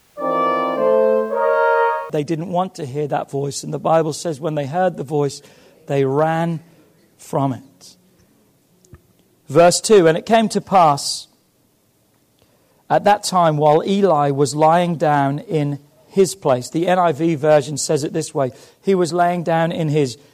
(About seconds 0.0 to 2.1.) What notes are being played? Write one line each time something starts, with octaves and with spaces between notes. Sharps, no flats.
E3 F3 C4 D#4 A#4 D5
A3 C5
A#4 C#5 D#5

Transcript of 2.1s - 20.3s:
They didn't want to hear that voice. And the Bible says when they heard the voice, they ran from it. Verse 2 And it came to pass at that time while Eli was lying down in his place. The NIV version says it this way He was laying down in his